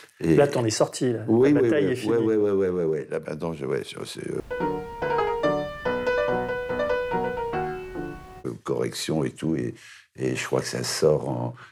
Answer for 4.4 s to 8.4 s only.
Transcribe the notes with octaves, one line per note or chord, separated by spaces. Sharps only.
B4
D3 F#3 A#4
D2 B4
A#4
G#4
A#4
D3 F#3 D5
B1 B4
B4
D5
B2 F#3 B4
B4
B1 B4
D5
B4
B2 F#3 A#4
B4
A#4
D#2 F#4
D3 F3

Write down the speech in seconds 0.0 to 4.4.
Et- Là, t'en es sorti. Là. oui, la oui, bataille oui, est finie. oui, oui, oui, oui. Là, maintenant, je, ouais, c'est